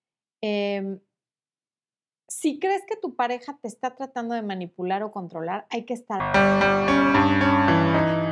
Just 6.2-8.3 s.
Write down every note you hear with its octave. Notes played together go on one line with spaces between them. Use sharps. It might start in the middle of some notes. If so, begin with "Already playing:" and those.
Already playing: G1
G3
G3
C#4
G2
C#4
E3
D#4